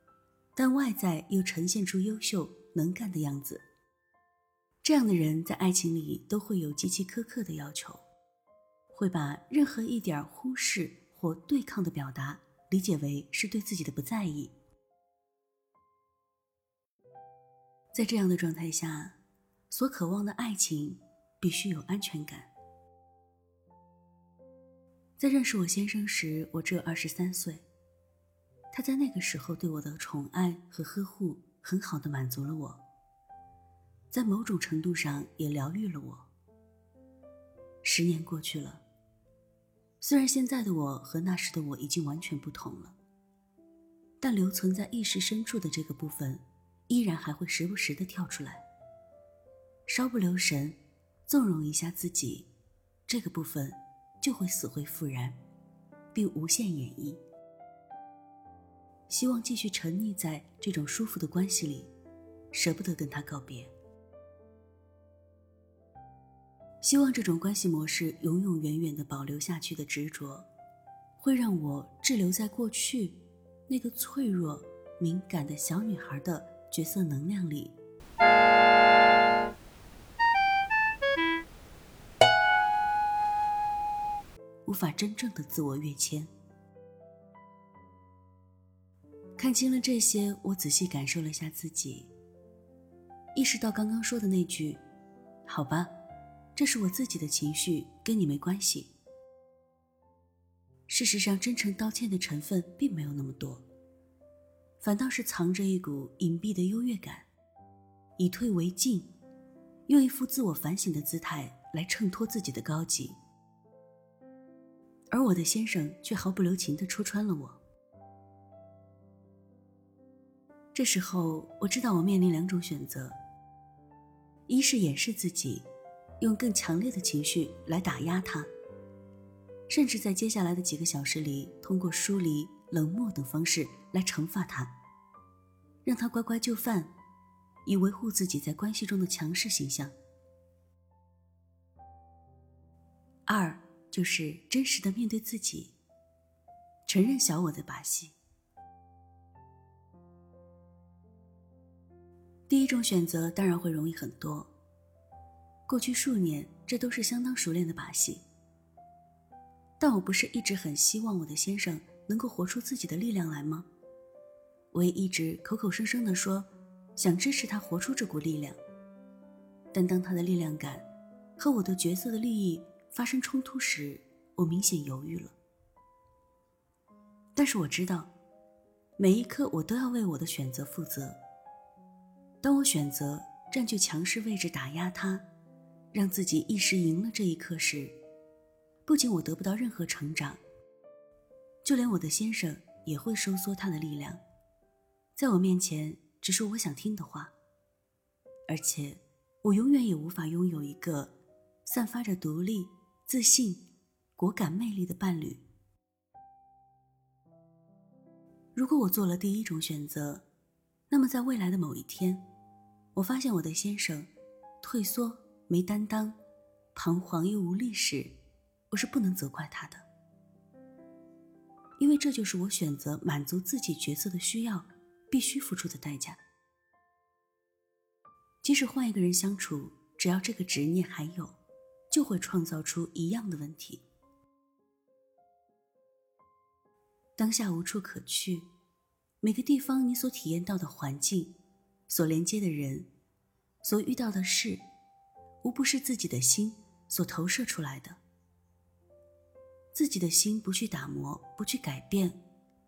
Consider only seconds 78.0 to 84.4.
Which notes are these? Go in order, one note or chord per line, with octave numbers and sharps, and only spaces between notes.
A#2 G#3 F5 A5
A#5
G5
A5
C#5
E4
F#5 G#5